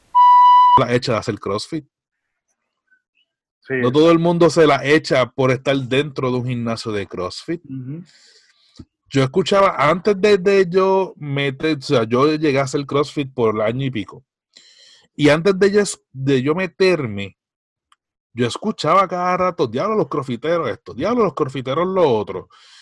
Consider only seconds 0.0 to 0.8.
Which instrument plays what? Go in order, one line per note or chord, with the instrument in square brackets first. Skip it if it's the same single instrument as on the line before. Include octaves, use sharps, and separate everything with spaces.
[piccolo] B5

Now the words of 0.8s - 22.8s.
las echa de hacer CrossFit. No todo el mundo se la echa por estar dentro de un gimnasio de CrossFit. Yo escuchaba, antes de, yo meter, o sea, yo llegué a hacer CrossFit por el año y pico. Y antes de yo, de yo meterme, yo escuchaba cada rato, diablo los crossfiteros esto, diablo los crossfiteros lo otro.